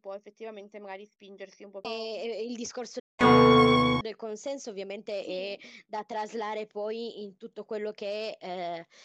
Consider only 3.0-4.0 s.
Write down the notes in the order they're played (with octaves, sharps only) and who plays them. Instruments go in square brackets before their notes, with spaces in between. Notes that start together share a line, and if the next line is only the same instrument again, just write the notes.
[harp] D#2 C3 F4 [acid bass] B3 [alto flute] A4 [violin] C#6